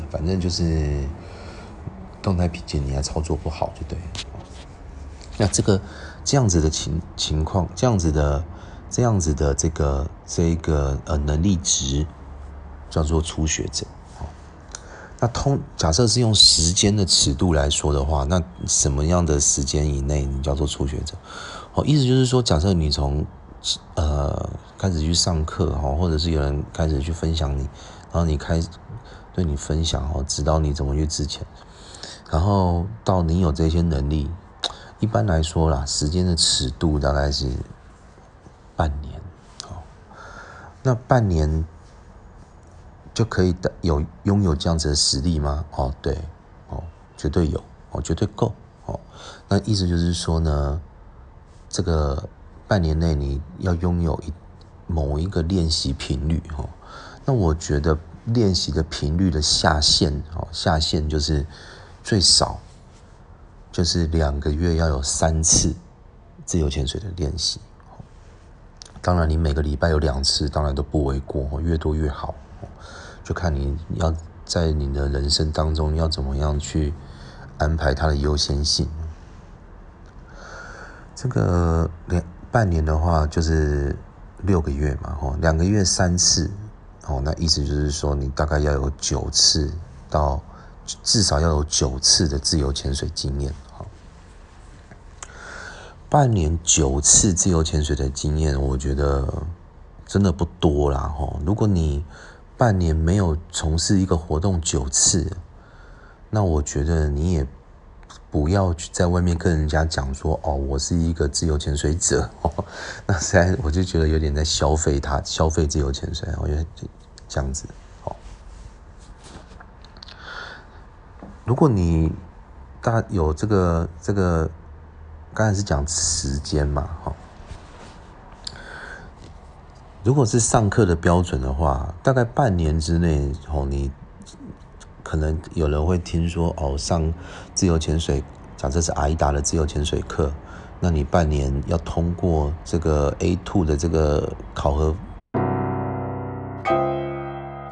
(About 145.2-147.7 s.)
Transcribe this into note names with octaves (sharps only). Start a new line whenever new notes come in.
C2 G2 F#3
C#2 C5 E5 G5 D#6 C#7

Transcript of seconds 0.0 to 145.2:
反正就是动态比肩，你还操作不好就对。那这个这样子的情情况，这样子的这样子的这个这个呃能力值叫做初学者。那通假设是用时间的尺度来说的话，那什么样的时间以内你叫做初学者？哦，意思就是说，假设你从呃开始去上课哈，或者是有人开始去分享你，然后你开对你分享哦，指导你怎么去之前，然后到你有这些能力，一般来说啦，时间的尺度大概是半年。哦，那半年就可以的有拥有这样子的实力吗？哦，对，哦，绝对有，哦，绝对够。哦，那意思就是说呢。这个半年内你要拥有一某一个练习频率哦，那我觉得练习的频率的下限哦，下限就是最少就是两个月要有三次自由潜水的练习。当然，你每个礼拜有两次，当然都不为过，越多越好，就看你要在你的人生当中要怎么样去安排它的优先性。这个两半年的话，就是六个月嘛，吼，两个月三次，哦，那意思就是说，你大概要有九次到至少要有九次的自由潜水经验，半年九次自由潜水的经验，我觉得真的不多啦，吼。如果你半年没有从事一个活动九次，那我觉得你也。不要去在外面跟人家讲说哦，我是一个自由潜水者哦，那实在我就觉得有点在消费他，消费自由潜水，我觉得这样子哦。如果你大有这个这个，刚才是讲时间嘛，哈。如果是上课的标准的话，大概半年之内哦，你。可能有人会听说哦，上自由潜水，假设是阿伊达的自由潜水课，那你半年要通过这个 A two 的这个考核